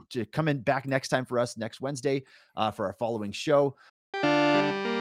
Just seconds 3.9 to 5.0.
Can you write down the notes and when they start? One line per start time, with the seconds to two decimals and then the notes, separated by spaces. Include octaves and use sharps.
4.14 G4
4.23 D3 D4 F4
4.54 G3
4.85 A#3